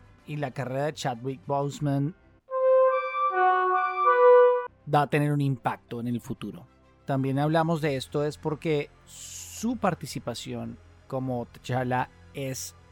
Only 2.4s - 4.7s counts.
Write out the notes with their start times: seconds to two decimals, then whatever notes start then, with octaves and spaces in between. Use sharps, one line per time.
2.50 C5
2.89 D6
3.33 F#4
3.72 D6
4.06 B4